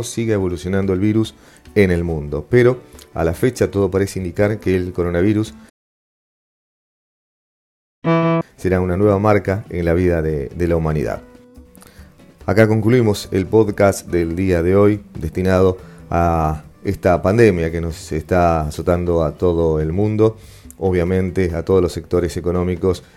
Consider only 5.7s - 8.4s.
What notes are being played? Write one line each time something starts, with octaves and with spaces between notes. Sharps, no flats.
E3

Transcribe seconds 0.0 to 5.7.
siga evolucionando el virus en el mundo, pero a la fecha todo parece indicar que el coronavirus